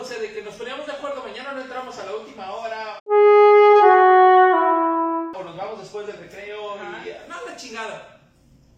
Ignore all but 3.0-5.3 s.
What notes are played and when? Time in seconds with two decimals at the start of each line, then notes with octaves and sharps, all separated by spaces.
3.09 G#4
3.74 G#4
3.81 F#4
4.53 E4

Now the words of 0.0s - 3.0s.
O sea, de que nos poníamos de acuerdo, mañana no entramos a la última hora